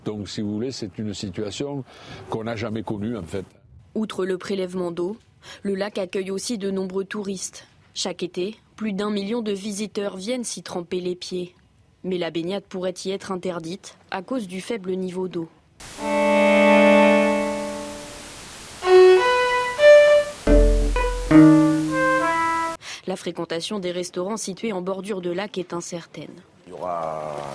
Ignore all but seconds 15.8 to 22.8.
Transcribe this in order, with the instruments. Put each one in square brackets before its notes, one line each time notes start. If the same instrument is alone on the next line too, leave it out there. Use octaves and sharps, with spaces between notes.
[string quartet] G#3 A3 D4
[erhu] F#4
B4
D5
[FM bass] F1 [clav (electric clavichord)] A3 D4
[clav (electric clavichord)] B4
[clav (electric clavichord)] D#3 [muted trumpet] D4 [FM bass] D#4
[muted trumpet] C5
E4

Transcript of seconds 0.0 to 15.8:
Donc si vous voulez, c'est une situation qu'on n'a jamais connue en fait. Outre le prélèvement d'eau, le lac accueille aussi de nombreux touristes. Chaque été, plus d'un million de visiteurs viennent s'y tremper les pieds. Mais la baignade pourrait y être interdite à cause du faible niveau d'eau.